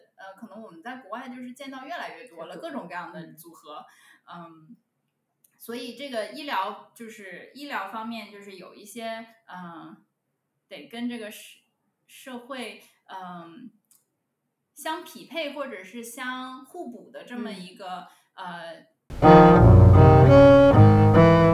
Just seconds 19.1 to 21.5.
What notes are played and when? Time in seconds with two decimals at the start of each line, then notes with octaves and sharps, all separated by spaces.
19.22 D#3 F3
19.60 A#1 F#2
19.94 C3 D#3
20.27 C#4
20.73 G#2 D#3
21.14 E3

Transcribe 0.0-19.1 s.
呃，可能我们在国外就是见到越来越多了，各种各样的组合，嗯。所以这个医疗就是医疗方面，就是有一些嗯，得跟这个社社会嗯相匹配或者是相互补的这么一个呃